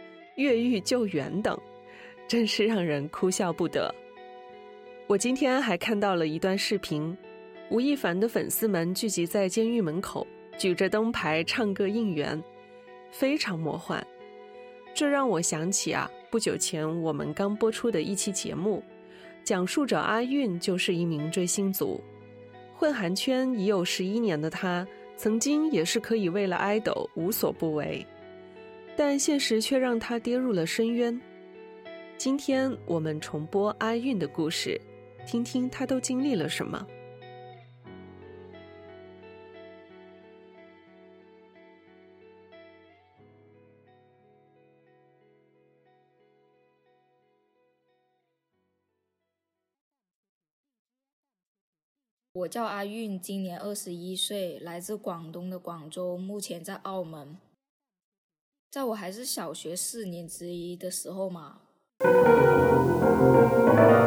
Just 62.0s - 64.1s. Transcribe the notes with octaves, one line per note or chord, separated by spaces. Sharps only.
C5
F#3 B4
B4
D#2 A#4
C#3 B4
F1
C3
F3
D2 A#4 C5
C3
A#1 A#4 C5
A#3
A2 B4 C#5
D5 E5
A#3
D#5 F5